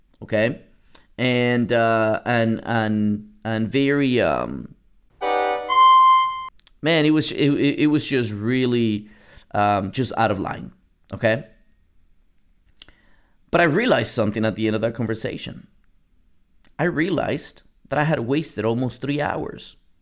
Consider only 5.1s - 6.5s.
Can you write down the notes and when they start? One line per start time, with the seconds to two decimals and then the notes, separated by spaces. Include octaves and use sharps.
5.22 C#4 D#4 G4 B4 D5 F#5
5.70 C6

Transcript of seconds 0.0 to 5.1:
okay, and uh, and and and very um,